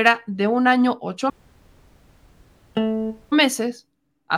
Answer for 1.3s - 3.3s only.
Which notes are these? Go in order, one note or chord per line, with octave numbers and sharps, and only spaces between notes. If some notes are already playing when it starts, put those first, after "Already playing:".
A3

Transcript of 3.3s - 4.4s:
meses, a